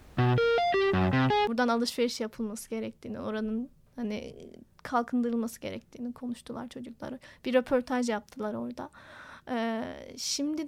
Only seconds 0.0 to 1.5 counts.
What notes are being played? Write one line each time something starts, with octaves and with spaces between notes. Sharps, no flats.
B2
A#4
F5
G4
F#2
C3
G#4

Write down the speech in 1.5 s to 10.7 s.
buradan alışveriş yapılması gerektiğini, oranın hani kalkındırılması gerektiğini konuştular çocuklar. Bir röportaj yaptılar orada. Ee, şimdi